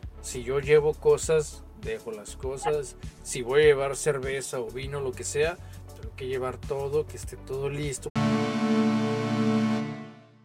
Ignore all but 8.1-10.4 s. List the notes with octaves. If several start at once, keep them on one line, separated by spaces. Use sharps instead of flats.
A#2 D3 A3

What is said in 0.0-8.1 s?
Si yo llevo cosas, dejo las cosas. Si voy a llevar cerveza o vino, lo que sea, tengo que llevar todo, que esté todo listo.